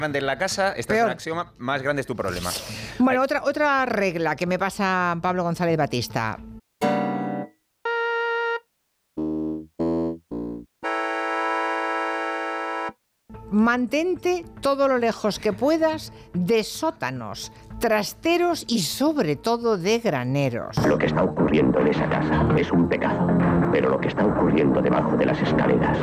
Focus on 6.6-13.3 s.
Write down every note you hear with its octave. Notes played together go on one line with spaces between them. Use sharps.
C#3 G3 A#3 B3 D4 D#4
A#4
D#2
E2
A#1
E4 A4 B4 C#5 G5 A#5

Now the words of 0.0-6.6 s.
grande es la casa, esta es un axioma, más grande es tu problema. Bueno, otra, otra regla que me pasa Pablo González Batista.